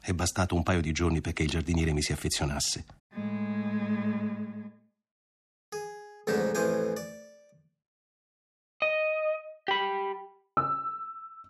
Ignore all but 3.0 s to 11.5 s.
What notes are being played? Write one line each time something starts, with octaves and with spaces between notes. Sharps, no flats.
A2 G#3
G#4
A1 F2 G#2 D3 D#4 A5
A1 F2 E3 C5 G#5
D5
D#5
G4 B5
E6